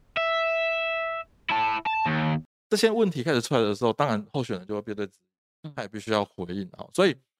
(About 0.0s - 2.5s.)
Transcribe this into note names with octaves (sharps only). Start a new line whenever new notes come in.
E5
E4 A5
A5
D#2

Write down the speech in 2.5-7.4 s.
这些问题开始出来的时候，当然候选人就会面对，他也必须要回应啊。所以。